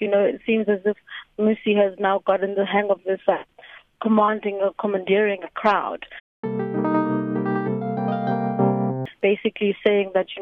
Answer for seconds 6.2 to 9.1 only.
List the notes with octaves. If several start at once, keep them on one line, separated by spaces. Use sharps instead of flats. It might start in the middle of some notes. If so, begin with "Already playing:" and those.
C3 G3 A#3 A4
G4
C3 G3 A#3 D#4
D#4
D#4
C3 G3 A#3
C3 G3 A#3 G4
G4
G4
C3 G3 A#3 A4
F5
C3 G3 A#3 G5
D#5
F5
C3 G3 A#3 G5
C3 G3 A#3
C3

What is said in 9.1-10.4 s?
basically saying that, you